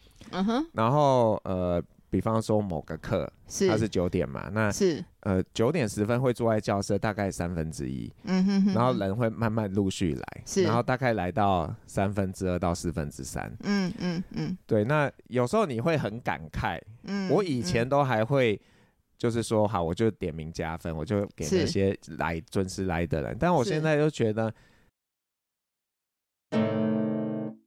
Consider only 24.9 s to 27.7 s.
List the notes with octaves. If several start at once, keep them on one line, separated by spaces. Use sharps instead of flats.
A2 C3 D#3 A3 C4 D#4